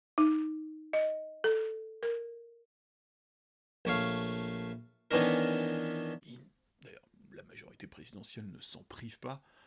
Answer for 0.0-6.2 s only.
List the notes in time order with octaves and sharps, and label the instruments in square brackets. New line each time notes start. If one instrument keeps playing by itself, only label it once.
[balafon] D#4
D#5
A4
A#4
[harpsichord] A#1 A3 C#5 F5
D#3 E3 B3 C#4 D4 A#4